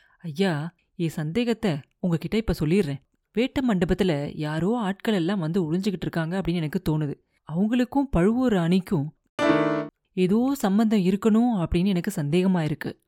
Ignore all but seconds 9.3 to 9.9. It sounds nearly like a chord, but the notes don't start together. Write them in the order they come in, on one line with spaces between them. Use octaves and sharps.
D4 E4 A3 D#3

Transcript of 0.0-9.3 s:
ஐயா என் சந்தேகத்தை உங்ககிட்ட இப்ப சொல்லிடுறேன். வேட்ட மண்டபத்துல யாரோ ஆட்கள் எல்லாம் வந்து ஒளிஞ்சுக்கிட்டு இருக்காங்க அப்படின்னு எனக்கு தோணுது. அவங்களுக்கும் பழுவூர் அணிக்கும்